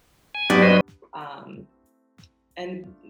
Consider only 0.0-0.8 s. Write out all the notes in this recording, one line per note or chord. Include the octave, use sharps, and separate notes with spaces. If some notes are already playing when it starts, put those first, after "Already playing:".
G#5
G2 F#3 B3 G4 D5
B4 C5 D#5